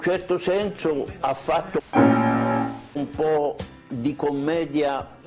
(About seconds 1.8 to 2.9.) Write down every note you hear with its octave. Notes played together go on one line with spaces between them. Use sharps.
A1 A#2 C#4 G5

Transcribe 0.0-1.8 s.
certo senso ha fatto